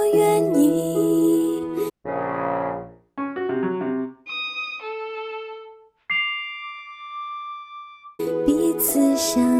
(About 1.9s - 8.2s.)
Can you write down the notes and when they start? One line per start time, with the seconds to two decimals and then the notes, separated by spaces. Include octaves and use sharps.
2.05 A#1 C#3
3.18 C#4
3.36 F#4
3.49 C3
3.63 F#3
3.81 C3
4.28 D#6
4.82 A4
6.10 D6 C7 F7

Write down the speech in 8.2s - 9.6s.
彼此相